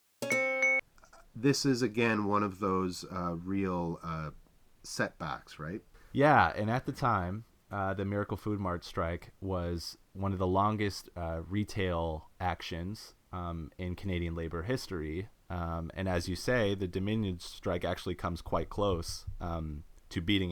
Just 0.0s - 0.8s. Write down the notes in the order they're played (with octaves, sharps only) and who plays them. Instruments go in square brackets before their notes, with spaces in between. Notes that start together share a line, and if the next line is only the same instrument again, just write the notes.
[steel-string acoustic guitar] C#4
[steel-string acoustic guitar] C4 [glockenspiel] C#7
[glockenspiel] C#7